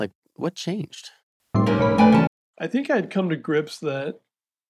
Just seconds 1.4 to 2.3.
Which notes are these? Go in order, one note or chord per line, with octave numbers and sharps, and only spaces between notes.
F1 A2 G3 C6
C3 A#3 C#4 A#4
A#2 C#5 B5
A3 C4 B4 D5 G5 G#5
F#2 C#3 E3 C#4 A5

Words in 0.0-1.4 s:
Like, what changed?